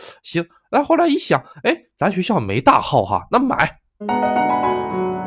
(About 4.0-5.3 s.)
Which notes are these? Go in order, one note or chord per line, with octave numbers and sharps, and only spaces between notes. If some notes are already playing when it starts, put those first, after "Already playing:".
Already playing: G#3
B3 F#5 A#5
D#5 F#5
D3 F#5 A#5
G#5 B5
D2 G#5 B5
F#3